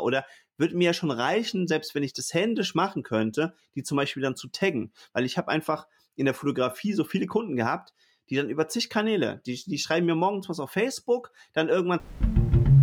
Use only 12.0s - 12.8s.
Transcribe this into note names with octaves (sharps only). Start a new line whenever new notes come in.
F3 A3
A#2 D#3
F2 A#2
C#3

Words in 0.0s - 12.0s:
Oder wird mir ja schon reichen, selbst wenn ich das händisch machen könnte, die zum Beispiel dann zu taggen, weil ich habe einfach in der Fotografie so viele Kunden gehabt, die dann über zig Kanäle, die, die schreiben mir morgens was auf Facebook, dann irgendwann